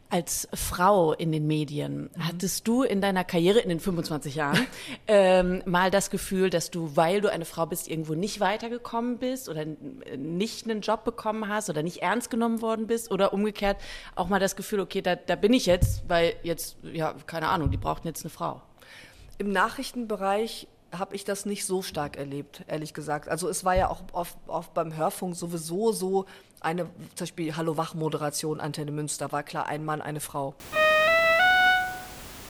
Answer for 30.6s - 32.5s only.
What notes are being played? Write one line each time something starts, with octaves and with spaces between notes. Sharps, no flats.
D#5
E5
F#5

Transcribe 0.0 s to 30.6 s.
Als Frau in den Medien, mhm. hattest du in deiner Karriere in den 25 Jahren ähm, mal das Gefühl, dass du, weil du eine Frau bist, irgendwo nicht weitergekommen bist oder nicht einen Job bekommen hast oder nicht ernst genommen worden bist oder umgekehrt auch mal das Gefühl, okay, da, da bin ich jetzt, weil jetzt, ja, keine Ahnung, die brauchten jetzt eine Frau? Im Nachrichtenbereich habe ich das nicht so stark erlebt, ehrlich gesagt. Also es war ja auch oft, oft beim Hörfunk sowieso so eine, zum Beispiel Hallo Wach-Moderation Antenne Münster, war klar ein Mann, eine Frau.